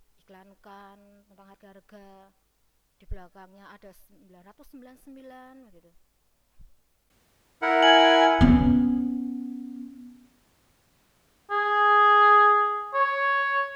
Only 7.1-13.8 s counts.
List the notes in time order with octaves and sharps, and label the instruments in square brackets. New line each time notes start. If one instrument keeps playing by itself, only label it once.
[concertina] E4 A#4 F#5
[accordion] G#5 [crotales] F#7
[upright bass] B3 C#4
[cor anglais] G#4
C#5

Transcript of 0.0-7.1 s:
iklankan tentang harga-harga di belakangnya ada 999 gitu.